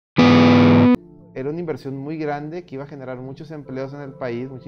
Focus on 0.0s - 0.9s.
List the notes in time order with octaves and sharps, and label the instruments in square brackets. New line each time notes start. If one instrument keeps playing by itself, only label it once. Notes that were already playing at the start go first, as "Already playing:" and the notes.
[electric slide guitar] G#2 E3 B3